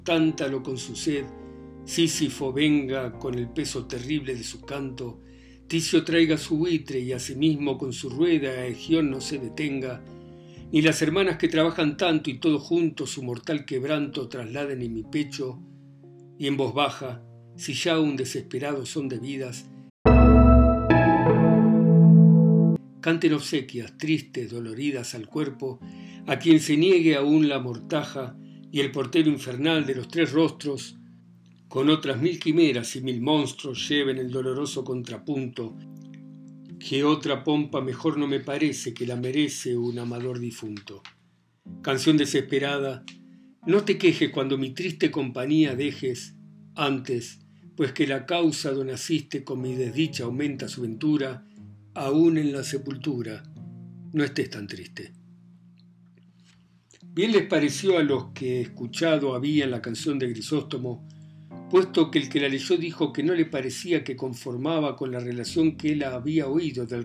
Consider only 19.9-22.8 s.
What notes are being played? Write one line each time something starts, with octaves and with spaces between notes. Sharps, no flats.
C2 A2 A3 B3 E5 E6
B1 E4 G#5 A5
E3 A3